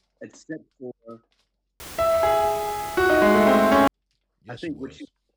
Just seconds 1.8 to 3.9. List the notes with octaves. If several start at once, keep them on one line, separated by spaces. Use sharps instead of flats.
E5
G#4
F#4
D#4
G#3
A3
C4
C#4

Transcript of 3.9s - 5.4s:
I think she what she,